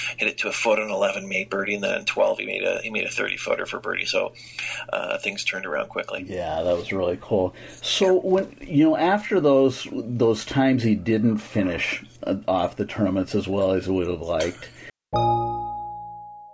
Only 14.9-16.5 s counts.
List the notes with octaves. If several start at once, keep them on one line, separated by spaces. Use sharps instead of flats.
A#1 A#2 C5 D#5 G#5 D#6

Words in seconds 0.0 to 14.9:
hit it to a foot on eleven, made birdie, and then on twelve, he made a he made a thirty footer for birdie. So uh, things turned around quickly. Yeah, that was really cool. So yeah. when you know after those those times he didn't finish uh, off the tournaments as well as he would have liked.